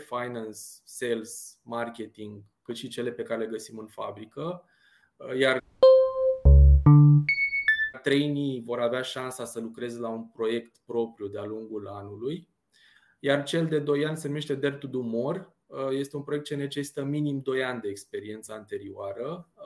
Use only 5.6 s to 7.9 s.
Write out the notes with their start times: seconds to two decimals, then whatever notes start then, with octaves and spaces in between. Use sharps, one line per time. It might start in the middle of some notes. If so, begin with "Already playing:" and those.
5.83 C5
6.45 C#2
6.86 D3
7.29 C#7
7.68 A6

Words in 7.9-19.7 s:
trainii vor avea șansa să lucreze la un proiect propriu de-a lungul anului. Iar cel de 2 ani se numește Dare to Do More. Este un proiect ce necesită minim 2 ani de experiență anterioară,